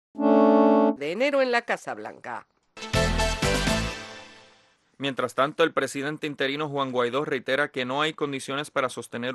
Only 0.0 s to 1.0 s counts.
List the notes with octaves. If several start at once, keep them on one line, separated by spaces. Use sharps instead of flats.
A3 C#4 D4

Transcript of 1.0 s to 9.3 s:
de enero en la Casa Blanca. Mientras tanto, el presidente interino Juan Guaidó reitera que no hay condiciones para sostener